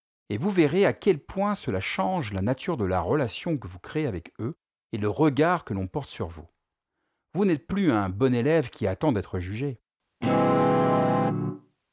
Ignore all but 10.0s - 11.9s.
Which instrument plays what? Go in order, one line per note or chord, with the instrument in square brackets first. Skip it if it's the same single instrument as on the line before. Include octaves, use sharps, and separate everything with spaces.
[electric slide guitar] A#2 D3 F#3 [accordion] E3 G#3 C4